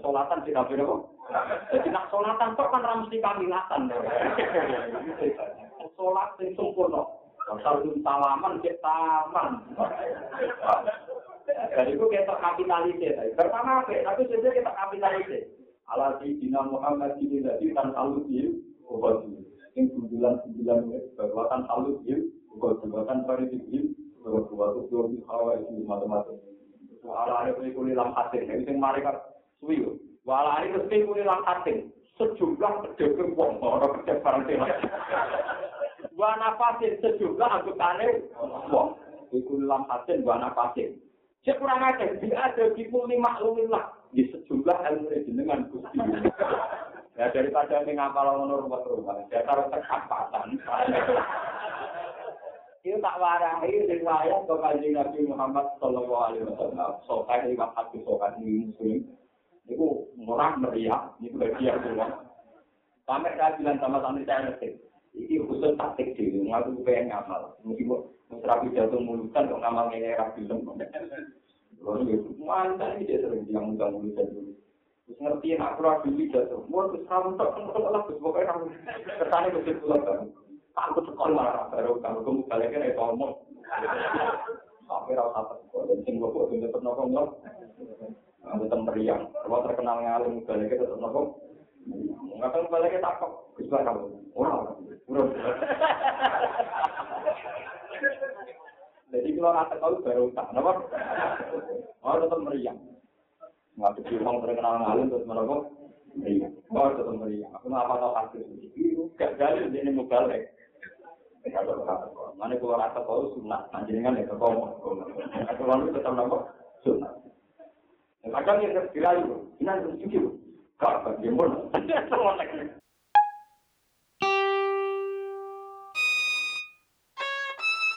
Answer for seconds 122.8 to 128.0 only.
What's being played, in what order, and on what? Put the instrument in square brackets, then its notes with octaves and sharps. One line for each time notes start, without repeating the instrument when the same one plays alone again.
[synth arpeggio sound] G#5
[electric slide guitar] G4
[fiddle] D#6
[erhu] C#5
E6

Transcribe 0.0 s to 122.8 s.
Sholatan tidak beda kok. Jadi nak sholatan kok kan ramsi kamilatan. Sholat yang sempurna. Kalau salaman, kita taman. Jadi itu kita kapitalisir. Pertama apa? Tapi sebenarnya kita kapitalisir. Ala Sayyidina Muhammad ini tadi kan salut ya. Obat Ini bulan-bulan bahkan salut ya. Obat bahkan pari tinggi. Obat obat itu hawa itu macam-macam. Ala ada kuli lam hatin. Ini yang mereka suwi. Wala ini mesti kuli lam hatin. Sejumlah pedagang wong orang kerja barang sih. Wa nafasin sejumlah anggotane wong. Iku lam hatin wa nafasin. Cek kurang aja, dia ada di muli maklumillah di sejumlah ilmu jenengan gusti. Ya daripada ini ngapal ngono rumah-rumah, saya taruh terkapatan. Itu tak warahi riwayat ke kanjeng Nabi Muhammad Sallallahu Alaihi Wasallam. Sokai ini hati sokai ini muslim. Itu murah meriah, itu bagian semua. Sampai saya bilang sama santri saya ngerti. Ini khusus taktik sih, ngaku pengen ngamal. Meskipun rapi jatuh mulutan kok ngamal ini rapi film. Lalu ya, mantan ini dia sering bilang mudah mulutan dulu. Terus ngerti nak kurang dulu jatuh. Mau terus kamu tak kenal lah, terus pokoknya kamu kesannya betul pulang kan. Aku sekolah marah baru kamu kamu balik kan itu omong. Sampai rasa takut dan sing gue buat tetap nongkrong loh. Kamu tetap meriang. Kalau terkenal ngalim balik tetap nongkrong. Ngapain balik takut? Bisa kamu. Orang. Jadi kalau rasa tahu baru tak, kenapa? Oh tetap meriang. Nggak ada orang terkenal ngalim terus merokok. Meriang. Oh tetap meriang. Aku nggak apa tahu hasil itu. Gak jadi ini mau balik. Mana kalau rasa tahu sunat, anjingan ya ketemu. Kalau itu tetap nopo sunat. Kadang yang kirayu, ini ada sedikit. Kak, bagaimana?